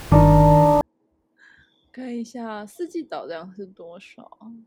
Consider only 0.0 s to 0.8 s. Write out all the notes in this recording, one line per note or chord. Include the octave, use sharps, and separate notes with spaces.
G1 D#3 D4 D#4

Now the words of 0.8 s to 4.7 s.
看一下四季岛这样是多少？